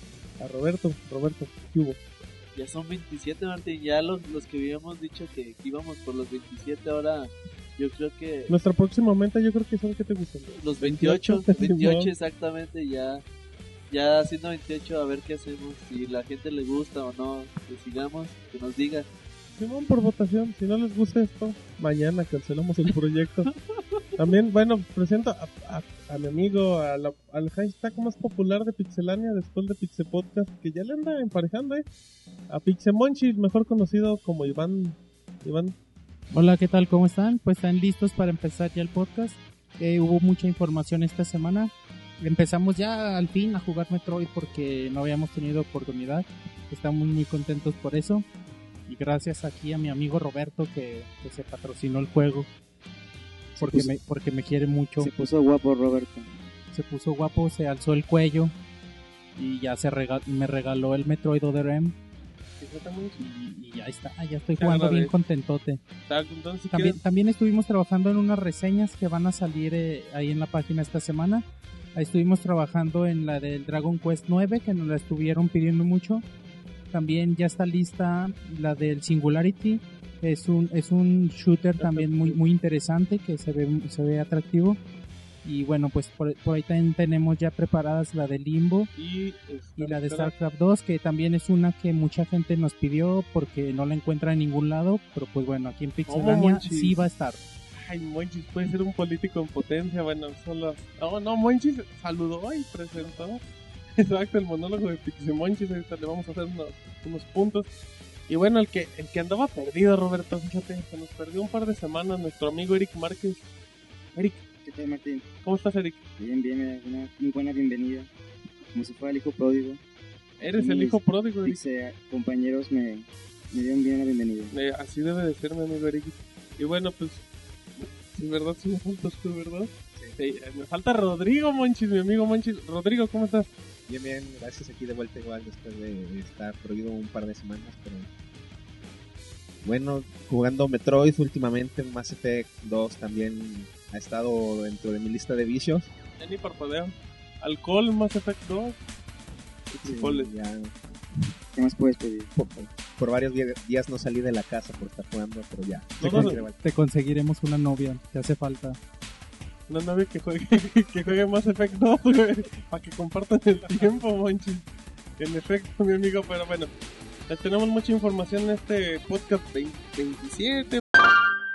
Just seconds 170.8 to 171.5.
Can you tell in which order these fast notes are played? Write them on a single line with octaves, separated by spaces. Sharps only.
G6 D6 F6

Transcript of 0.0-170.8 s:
a, a Roberto. Roberto, ¿qué hubo? Ya son 27, Martín. Ya los, los que habíamos dicho que, que íbamos por los 27, ahora yo creo que Nuestra próxima meta yo creo que son que te gustan. los 28, 28, 28 exactamente, ya ya haciendo 28 a ver qué hacemos, si la gente le gusta o no, que sigamos, que nos diga. Simón por votación, si no les gusta esto, mañana cancelamos el proyecto. También, bueno, presento a, a- a mi amigo, a la- al hashtag más popular de Pixelania después de Pixel Podcast, que ya le anda emparejando, ¿eh? A Pixemonchi, mejor conocido como Iván. Iván, Hola, ¿qué tal? ¿Cómo están? Pues están listos para empezar ya el podcast. Eh, hubo mucha información esta semana. Empezamos ya al fin a jugar Metroid porque no habíamos tenido oportunidad. Estamos muy contentos por eso. Y gracias aquí a mi amigo Roberto que, que se patrocinó el juego. Porque, puso- me, porque me quiere mucho. Se puso guapo Roberto. Se puso guapo, se alzó el cuello. Y ya se rega- me regaló el Metroid Other. Y, y ya está, ya estoy jugando bien contentote. Entonces, También, también estuvimos trabajando en unas reseñas que van a salir eh, ahí en la página esta semana. Ahí estuvimos trabajando en la del Dragon Quest 9, que nos la estuvieron pidiendo mucho. También ya está lista la del Singularity. Es un, es un shooter también muy, muy interesante que se ve, se ve atractivo. Y bueno, pues por, por ahí también tenemos ya preparadas la de Limbo y, y la de StarCraft 2, que también es una que mucha gente nos pidió porque no la encuentra en ningún lado, pero pues bueno, aquí en Pixelania Monchis? sí va a estar. Ay, Monchis puede ser un político en potencia. Bueno, las. No, no, Monchis saludó y presentó. Exacto, el monólogo de Pixie Monchis. Ahorita le vamos a hacer unos, unos puntos. Y bueno, el que, el que andaba perdido, Roberto, fíjate, se nos perdió un par de semanas nuestro amigo Eric Márquez. Eric, ¿Qué tal Martín? ¿cómo estás, Eric? Bien, bien, una muy buena bienvenida. Como si fuera el hijo pródigo. Eres el hijo pródigo, Eric. Dice, compañeros me, me dieron bien la bienvenida. Eh, así debe de ser, mi amigo Eric. Y bueno, pues, sí, ¿verdad? Sí me faltas tú, ¿verdad? Sí. eh, me falta Rodrigo Monchis, mi amigo Monchis. Rodrigo, ¿cómo estás? Bien, bien, gracias aquí de vuelta igual después de estar prohibido un par de semanas, pero bueno, jugando Metroid últimamente, Mass Effect 2 también ha estado dentro de mi lista de vicios. Ya ni parpadeo. Alcohol, Mass Effect 2. y frijoles. ya ¿Qué más puedes pedir? por, por varios día- días no salí de la casa por estar jugando, pero ya. No. Te conseguiremos una novia, te hace falta. Una nave que juegue, que juegue 2, güey, para que compartan el tiempo, Monchis. En efecto, mi amigo, pero bueno. Tenemos mucha información en este podcast 20 27.